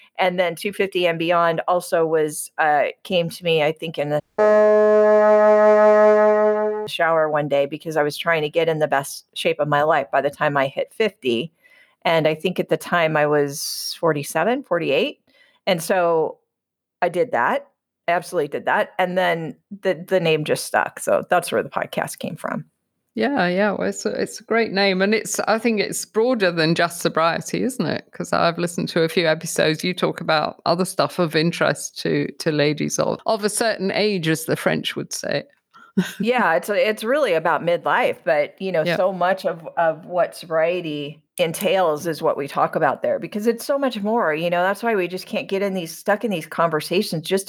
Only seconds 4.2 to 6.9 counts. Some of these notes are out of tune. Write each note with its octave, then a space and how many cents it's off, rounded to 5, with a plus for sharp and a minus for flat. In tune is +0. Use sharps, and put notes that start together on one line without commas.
G#3 +35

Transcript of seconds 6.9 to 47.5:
shower one day because I was trying to get in the best shape of my life by the time I hit 50. And I think at the time I was 47, 48. And so I did that. I absolutely did that. And then the the name just stuck. So that's where the podcast came from. Yeah, yeah, well, it's a, it's a great name, and it's I think it's broader than just sobriety, isn't it? Because I've listened to a few episodes. You talk about other stuff of interest to to ladies of of a certain age, as the French would say. yeah, it's it's really about midlife, but you know, so much of of what sobriety entails is what we talk about there because it's so much more. You know, that's why we just can't get in these stuck in these conversations just